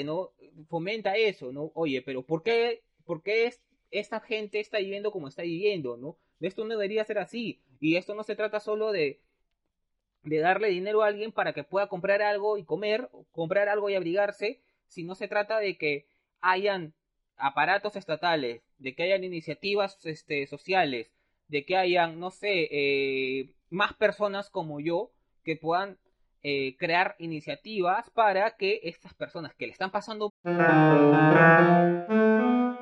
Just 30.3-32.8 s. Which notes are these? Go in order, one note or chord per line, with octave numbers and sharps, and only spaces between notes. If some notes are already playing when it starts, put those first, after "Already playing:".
F3
E3
D#3
D3
D#3
F3
E3
F3
A3
B3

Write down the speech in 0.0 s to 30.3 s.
¿no? Fomenta eso, ¿no? Oye, pero ¿por qué, por qué esta gente está viviendo como está viviendo, ¿no? Esto no debería ser así, y esto no se trata solo de, de darle dinero a alguien para que pueda comprar algo y comer, comprar algo y abrigarse, si no se trata de que hayan aparatos estatales, de que hayan iniciativas este, sociales, de que hayan, no sé, eh, más personas como yo que puedan eh, crear iniciativas para que estas personas que le están pasando